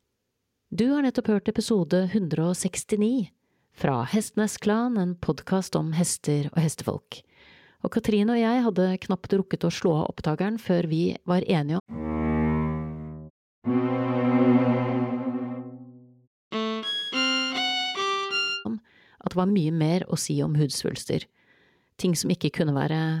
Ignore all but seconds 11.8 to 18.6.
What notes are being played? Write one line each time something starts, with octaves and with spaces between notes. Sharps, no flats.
D#2
B2 C4
A3
G#6
C4 F6
F#5
G4 D6
F6